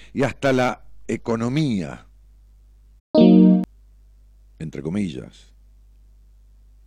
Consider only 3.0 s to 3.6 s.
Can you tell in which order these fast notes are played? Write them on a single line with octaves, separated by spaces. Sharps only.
D#4 A#3 F#3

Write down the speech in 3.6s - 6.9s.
entre comillas.